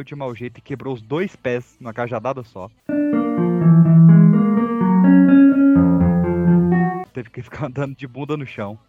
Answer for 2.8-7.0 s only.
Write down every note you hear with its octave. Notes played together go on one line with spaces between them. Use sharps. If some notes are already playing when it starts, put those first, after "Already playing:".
D4
A#3
F3
E3
E3
G#3
A#3
A#3
F#3
C#4
C#4
C#4
F2
F2
F3
F3
F#4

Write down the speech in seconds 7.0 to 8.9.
Teve que ficar andando de bunda no chão.